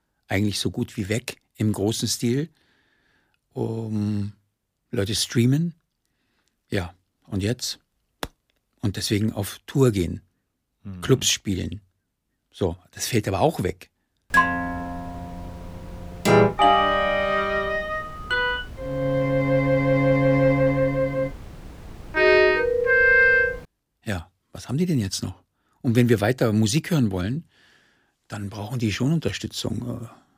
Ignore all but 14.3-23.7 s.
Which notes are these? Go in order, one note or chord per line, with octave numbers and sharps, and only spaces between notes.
F2 C6 G#6
A#2 E3 G3 G#3
G3 D4 D#5 F5 G#5 D#6 F#7
B4 F#6 F#7
C#3 C5
D#4 F#4 G#4 D#5
A#4 B4
C5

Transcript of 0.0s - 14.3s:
eigentlich so gut wie weg im großen Stil. Um, Leute streamen. Ja, und jetzt? Und deswegen auf Tour gehen, mhm. Clubs spielen. So, das fällt aber auch weg.